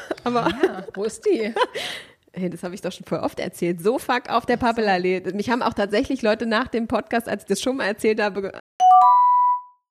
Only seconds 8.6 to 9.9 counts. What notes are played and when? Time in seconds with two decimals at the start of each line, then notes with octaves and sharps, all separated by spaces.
8.80 F#5
8.91 D6
9.02 B5